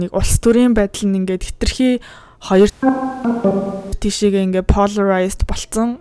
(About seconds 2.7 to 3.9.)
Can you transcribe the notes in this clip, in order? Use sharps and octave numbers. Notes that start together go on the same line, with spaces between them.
C4
A#3
G3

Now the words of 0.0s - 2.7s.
нэг улс төрийн байдал нь ингээд хитрхи хоёр